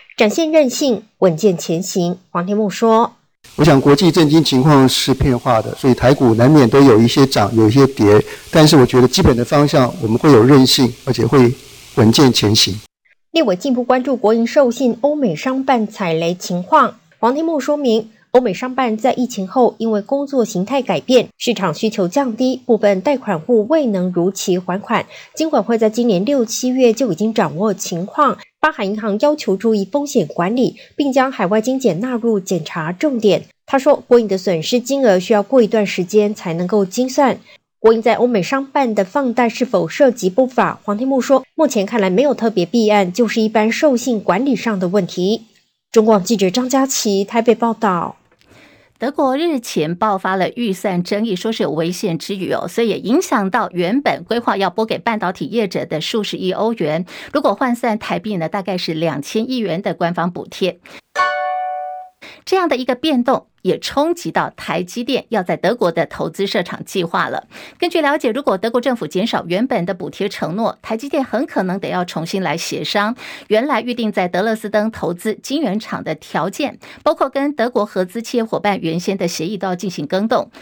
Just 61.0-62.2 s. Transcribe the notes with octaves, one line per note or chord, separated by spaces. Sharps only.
D5 F#5 C#6